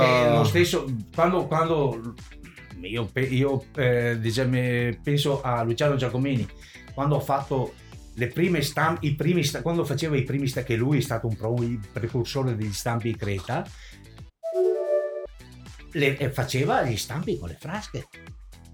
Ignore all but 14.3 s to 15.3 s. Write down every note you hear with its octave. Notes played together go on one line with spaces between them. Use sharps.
E5
F#4
A4
D5
D5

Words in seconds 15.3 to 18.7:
le, e faceva gli stampi con le frasche,